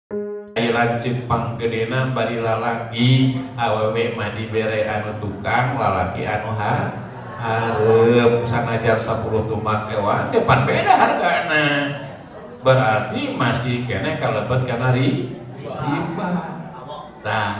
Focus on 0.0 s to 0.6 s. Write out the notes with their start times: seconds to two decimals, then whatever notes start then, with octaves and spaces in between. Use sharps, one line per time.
0.11 G#3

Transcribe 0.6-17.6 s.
ayo lancip pang gedena bari lalaki awewe mah dibere anu tukang lalaki anu ha harem sanajar 10 tumak ewan cepat beda hargana. Berarti masih kena kalebet kana riba nah